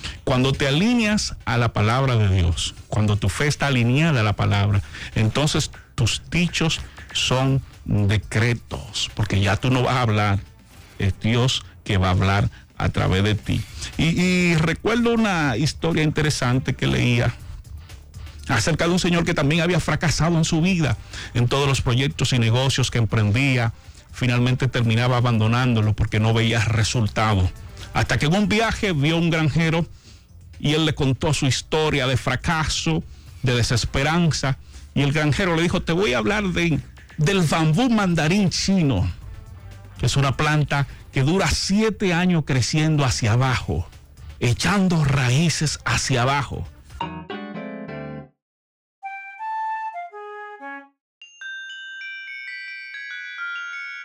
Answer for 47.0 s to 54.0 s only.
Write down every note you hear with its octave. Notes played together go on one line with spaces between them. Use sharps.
E2 D#3 F#3 A#5
G3 G#3 C4 D4 F#4 G4
F3 G#3 A3 C4 D5
D2 D3 G3 A3 C4
G5
A5
F5
G#4
C#4
F7
G6
F#7
D7
C#7
B6
D7
G#6
F#6
F6
F7
C#7